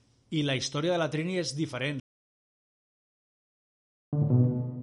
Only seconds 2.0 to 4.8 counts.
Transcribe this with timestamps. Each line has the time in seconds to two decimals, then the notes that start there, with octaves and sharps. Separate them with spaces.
4.13 D3
4.21 A2
4.30 B2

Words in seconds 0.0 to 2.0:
i la història de la Trini és diferent.